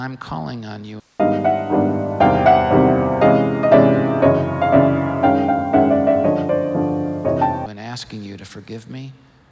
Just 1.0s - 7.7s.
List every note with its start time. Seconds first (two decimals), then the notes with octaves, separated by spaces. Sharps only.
1.20 G#2 D#3 G3 B3 D4 D#5 F5
1.44 E5 F#5
1.70 G#2 D#3 G3 B3 D4
2.20 E2 C3 D#3 G3 C4 F5 G5
2.46 E5 F#5
2.71 E2 C3 D#3 G3 C4
3.21 C3 E3 G#3 C#4 D#5 F5
3.63 D#5
3.72 C3 E3 G#3 C#4 D5 E5
4.22 F#2 C#3 E3 C#5 D#5
4.62 F5
4.72 F#2 C#3 E3 D5 E5
5.23 F#2 D#3 G#3 C#4 F5 G5
5.48 F5 G5
5.73 F#2 D#3 G#3 C#4 E5 F#5
5.90 D5 E5
6.07 D5 E5
6.24 G2 D3 F3 C#5 D#5
6.49 C5 D5
6.74 G2 D3 F3
7.24 F2 C3 E3 C#5 D#5
7.41 G5 A5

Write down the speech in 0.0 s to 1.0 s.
I'm calling on you